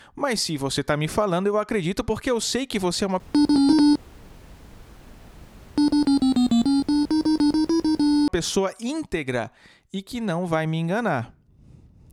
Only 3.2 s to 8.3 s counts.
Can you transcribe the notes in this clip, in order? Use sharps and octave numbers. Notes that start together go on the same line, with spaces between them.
D4
D4
C#4
D#4
D4
D4
D4
C#4
C4
B3
A#3
C#4
D4
D#4
D#4
D4
D#4
E4
D#4
D4